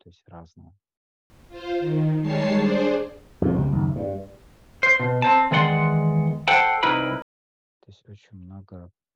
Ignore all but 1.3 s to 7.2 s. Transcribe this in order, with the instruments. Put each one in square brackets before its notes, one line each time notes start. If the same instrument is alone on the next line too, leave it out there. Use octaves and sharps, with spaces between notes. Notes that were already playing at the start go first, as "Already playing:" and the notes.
[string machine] F4 C5
D#3
D#3 G3 G#3 C#5 A5 C7
D4 G#4 C5 D5
[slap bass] F2 B2 F3
C#2 F3 G3
F#1 D#2
G2
[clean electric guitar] C5
B2
C4 C5 A5
E2 D#3 G#3 D5 F#5 C6
A4 C5 F#5 G5 A5
C2 D#4 E4 A#4 B4 B5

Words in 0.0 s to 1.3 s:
То есть разного.